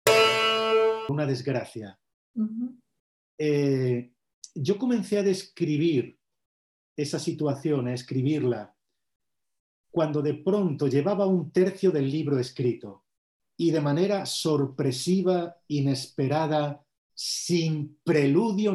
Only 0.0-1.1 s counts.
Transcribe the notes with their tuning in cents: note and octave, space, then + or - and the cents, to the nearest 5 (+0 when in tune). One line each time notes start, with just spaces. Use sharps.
A3 +15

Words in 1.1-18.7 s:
una desgracia. Eh, yo comencé a describir esa situación, a escribirla, cuando de pronto llevaba un tercio del libro escrito y de manera sorpresiva, inesperada, sin preludio,